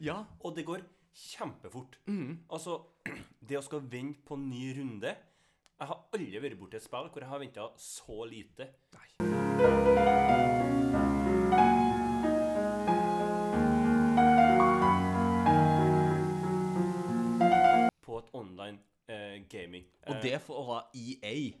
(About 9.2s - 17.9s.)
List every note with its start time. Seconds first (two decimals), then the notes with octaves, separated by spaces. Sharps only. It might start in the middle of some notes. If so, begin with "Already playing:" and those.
Already playing: G#2 F3 A#4
9.31 C#3
9.59 B4
9.64 C#2 A#4
9.85 B4
9.96 C#3 F5
10.07 F#5
10.29 B2 F5
10.60 C#4
10.93 C#2
11.26 F#3
11.52 F#5
11.58 A#2 G#5
11.90 A#2
12.23 D#4
12.55 G#3
12.87 F3 G#5
13.19 G#3
13.52 D#2
13.84 D#2
14.17 A#3 F#5
14.38 F5
14.49 F#3
14.60 C#6
14.81 F#2 B5
15.14 A#3
15.46 D#3 G#5
15.78 F#3
16.11 F#3
16.43 F#3
16.76 F3
17.08 A#2
17.40 F3 F5
17.52 F#5
17.64 F5
17.73 A#3